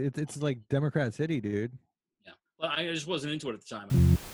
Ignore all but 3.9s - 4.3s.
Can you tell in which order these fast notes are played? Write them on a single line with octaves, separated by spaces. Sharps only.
C3 F3 E2